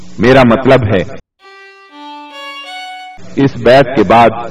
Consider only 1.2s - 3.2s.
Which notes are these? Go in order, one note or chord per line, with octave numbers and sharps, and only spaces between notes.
G4
D4
C#5
F#5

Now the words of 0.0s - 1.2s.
میرا مطلب ہے،